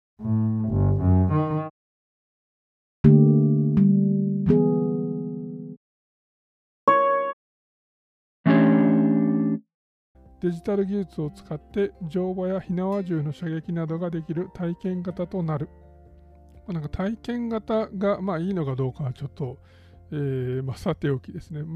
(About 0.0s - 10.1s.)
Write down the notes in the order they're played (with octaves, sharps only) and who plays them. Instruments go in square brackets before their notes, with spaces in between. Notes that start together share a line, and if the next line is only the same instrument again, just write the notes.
[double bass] A2
G1
F#2
D#3
[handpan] D3 A3 A#3 G4
G3
E3 G#3 B3 G#4
[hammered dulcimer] C#5
[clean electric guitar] E3 A3 C#4 D4 G4 C#5